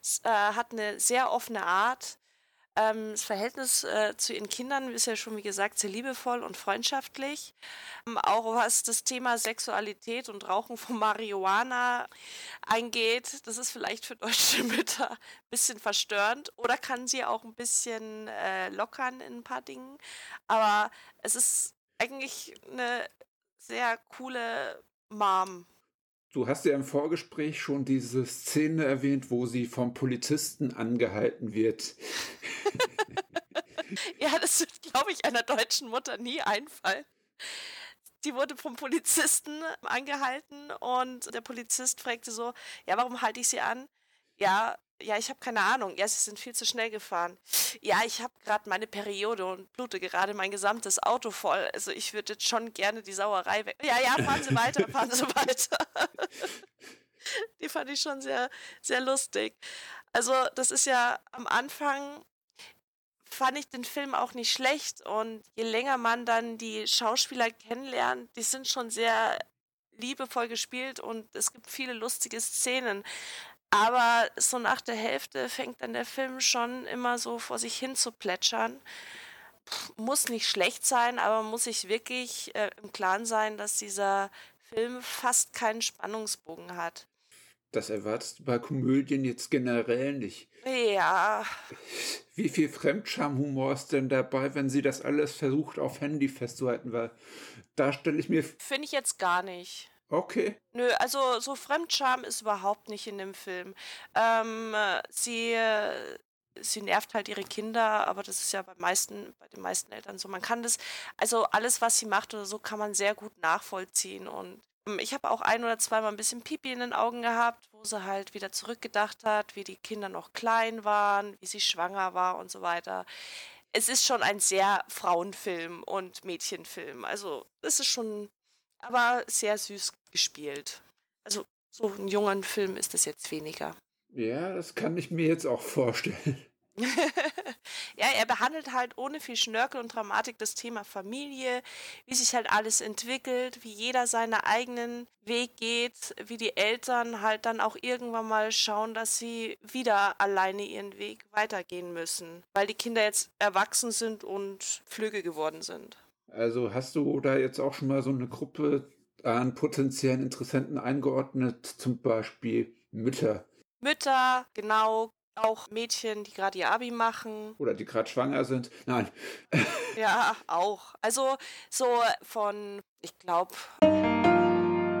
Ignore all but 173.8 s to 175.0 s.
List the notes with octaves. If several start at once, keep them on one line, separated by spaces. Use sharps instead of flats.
G2 D#4
A#3
F3 F4